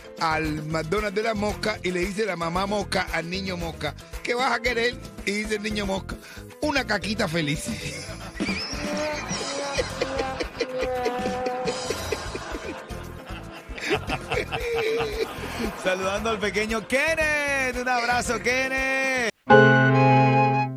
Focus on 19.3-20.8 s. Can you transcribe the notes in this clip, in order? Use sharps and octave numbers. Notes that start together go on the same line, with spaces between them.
C3 A3 G#4 C5 F#6
G#5